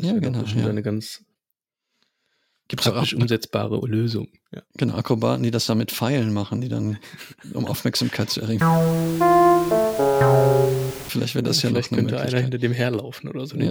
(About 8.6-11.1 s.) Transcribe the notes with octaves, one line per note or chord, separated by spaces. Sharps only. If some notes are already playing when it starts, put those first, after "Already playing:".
E3
F4
A3
C#3
C3